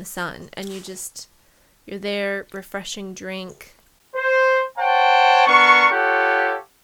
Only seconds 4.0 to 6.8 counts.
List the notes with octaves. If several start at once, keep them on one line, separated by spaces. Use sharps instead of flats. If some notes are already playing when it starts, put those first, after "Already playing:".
C5
C5 C#5 F#5 G5 A5
B3 D4 A#4 C#6
F4 G4 A4 C#5 F#5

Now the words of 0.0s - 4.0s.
sun and you just you're there, refreshing drink,